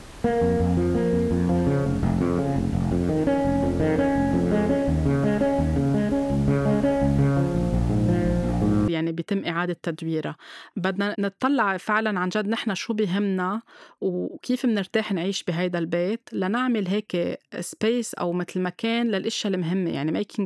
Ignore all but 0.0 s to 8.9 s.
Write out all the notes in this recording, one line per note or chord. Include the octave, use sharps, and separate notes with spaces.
A#3
F2
F2
F3
A#3
F2
F2
F3
C#3
F1
F1
F2
C#3
F1
F1
F2
D#3
C#4
F1
F2
D#3
C#4
F1
F2
G#3
C#4
D#2
C#3
G#3
C#4
D#2
C#3
G#3
C#4
C#2
C#3
G#3
C#4
C#2
C#3
F3
A#1
A#1
G#2
F3
A#1
A#1
G#2